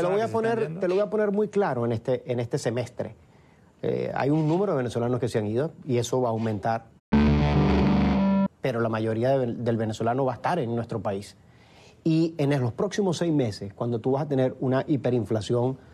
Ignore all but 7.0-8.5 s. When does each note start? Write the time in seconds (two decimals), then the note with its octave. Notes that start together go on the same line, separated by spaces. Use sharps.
7.13 D2 A3
7.28 D3
7.41 D2
7.55 D3 G3
7.69 D2
7.83 D2